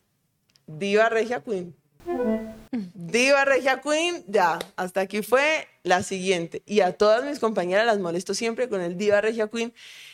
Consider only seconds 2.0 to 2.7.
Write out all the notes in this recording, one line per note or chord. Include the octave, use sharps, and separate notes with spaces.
F4
C4
B4
A3